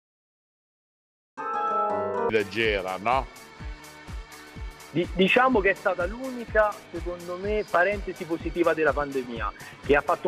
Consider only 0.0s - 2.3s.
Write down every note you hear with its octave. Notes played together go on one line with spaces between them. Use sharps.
G#4 A4 C5
G#4 E5 G#5
G#3 A4
G2
A#3 B4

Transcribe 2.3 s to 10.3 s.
leggera, no? Diciamo che è stata l'unica, secondo me, parentesi positiva della pandemia, che ha fatto